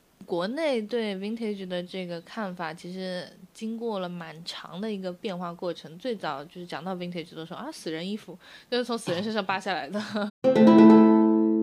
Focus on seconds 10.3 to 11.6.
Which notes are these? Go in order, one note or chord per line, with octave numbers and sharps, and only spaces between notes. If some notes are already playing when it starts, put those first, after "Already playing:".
C4
A3
E4
A3
A4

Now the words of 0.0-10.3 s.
国内对 vintage 的这个看法，其实经过了蛮长的一个变化过程。最早就是讲到 vintage 的时候啊，死人衣服 就是从死人身上扒下来的，